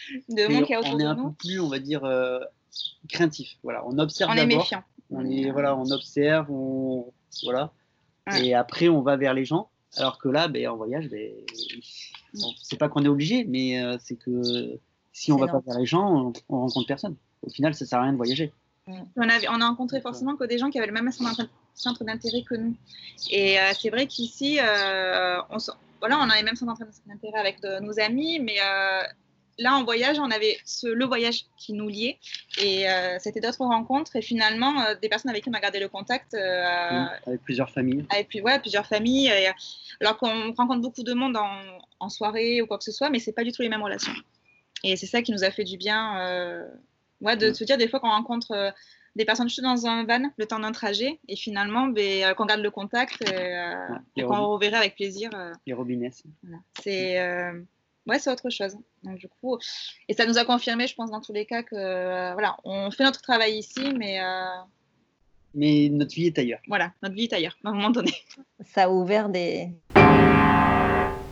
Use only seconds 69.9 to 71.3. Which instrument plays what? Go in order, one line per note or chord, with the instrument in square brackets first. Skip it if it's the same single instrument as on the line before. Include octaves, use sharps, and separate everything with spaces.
[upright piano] A1 D#2 G#2 D7